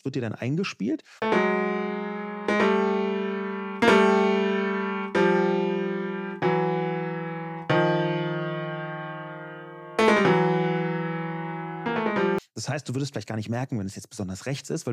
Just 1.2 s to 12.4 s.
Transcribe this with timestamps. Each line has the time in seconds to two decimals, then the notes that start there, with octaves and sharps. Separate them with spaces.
1.22 A3
1.32 F#3 G#3
2.48 G#3
2.60 G3 A3
3.82 A#3
3.88 G3 A3
5.15 F3 G3
6.42 E3 F#3
7.70 D#3 F3
9.99 A3
10.08 G#3
10.16 G3
10.25 E3 F#3
11.86 A#3
11.96 A3
12.06 G#3
12.16 F3 G3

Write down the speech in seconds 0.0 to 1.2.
wird dir dann eingespielt.